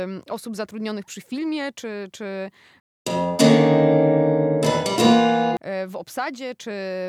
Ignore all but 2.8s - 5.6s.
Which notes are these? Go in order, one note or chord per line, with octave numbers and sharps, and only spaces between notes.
F2
D3 D#3 A#3 C#4 D#4
E2 D#3 B4
G3
E3 A#3 B3 F4